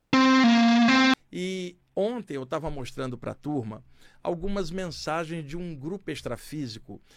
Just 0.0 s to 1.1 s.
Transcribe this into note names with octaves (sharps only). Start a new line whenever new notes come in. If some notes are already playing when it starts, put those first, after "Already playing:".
C4
A#3
C4